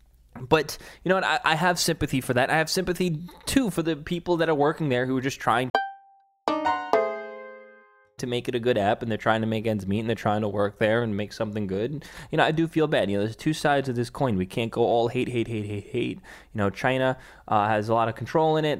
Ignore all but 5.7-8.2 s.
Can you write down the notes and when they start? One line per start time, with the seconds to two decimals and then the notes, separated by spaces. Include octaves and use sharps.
5.75 G5
6.48 D4 D#4
6.65 F#5 A#5 C6
6.93 A3 G#4 C5